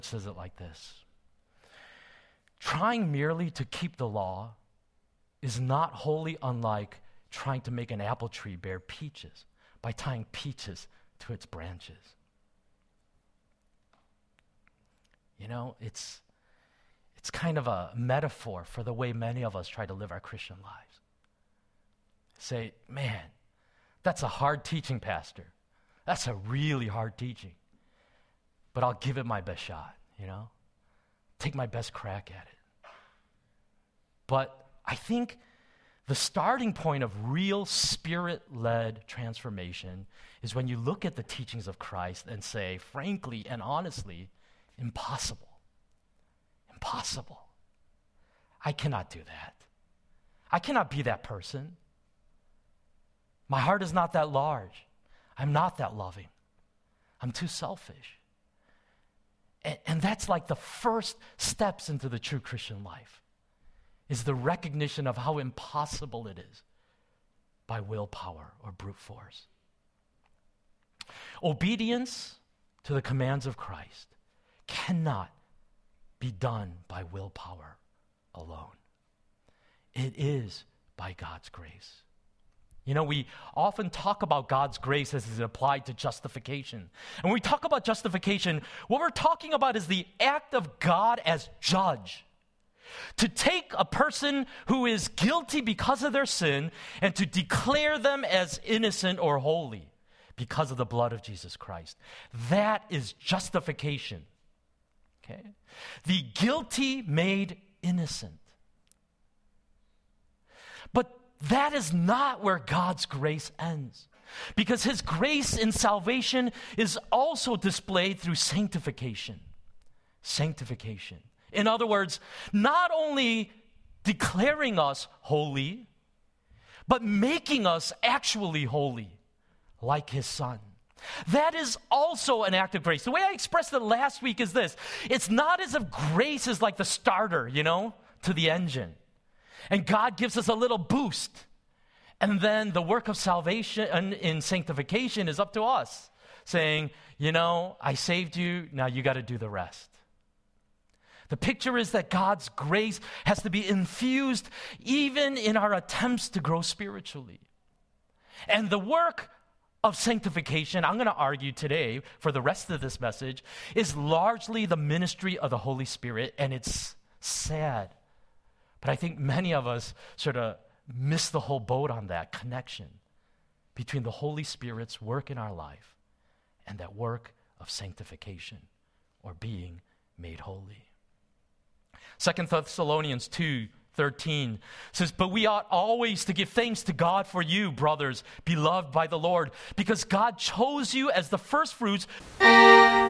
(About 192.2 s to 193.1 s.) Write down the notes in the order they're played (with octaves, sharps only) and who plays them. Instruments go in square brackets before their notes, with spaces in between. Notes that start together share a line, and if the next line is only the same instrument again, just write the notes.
[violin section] A#3 G4 A#6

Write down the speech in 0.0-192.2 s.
says it like this Trying merely to keep the law is not wholly unlike trying to make an apple tree bear peaches by tying peaches to its branches. You know, it's, it's kind of a metaphor for the way many of us try to live our Christian lives. Say, man, that's a hard teaching, Pastor. That's a really hard teaching. But I'll give it my best shot, you know? Take my best crack at it. But I think the starting point of real spirit led transformation is when you look at the teachings of Christ and say, frankly and honestly, impossible. Impossible. I cannot do that. I cannot be that person. My heart is not that large. I'm not that loving. I'm too selfish. And, and that's like the first steps into the true Christian life is the recognition of how impossible it is by willpower or brute force. Obedience to the commands of Christ cannot be done by willpower alone. It is by God's grace. You know, we often talk about God's grace as is applied to justification. And when we talk about justification, what we're talking about is the act of God as judge to take a person who is guilty because of their sin and to declare them as innocent or holy because of the blood of Jesus Christ. That is justification. Okay? The guilty made innocent. But that is not where God's grace ends. Because his grace in salvation is also displayed through sanctification. Sanctification. In other words, not only declaring us holy, but making us actually holy, like his son. That is also an act of grace. The way I expressed it last week is this it's not as if grace is like the starter, you know, to the engine. And God gives us a little boost. And then the work of salvation in sanctification is up to us, saying, you know, I saved you, now you got to do the rest. The picture is that God's grace has to be infused even in our attempts to grow spiritually. And the work of sanctification, I'm going to argue today for the rest of this message, is largely the ministry of the Holy Spirit, and it's Sad. But I think many of us sort of miss the whole boat on that connection between the Holy Spirit's work in our life and that work of sanctification or being made holy. Second Thessalonians 2 13 says, But we ought always to give thanks to God for you, brothers, beloved by the Lord, because God chose you as the firstfruits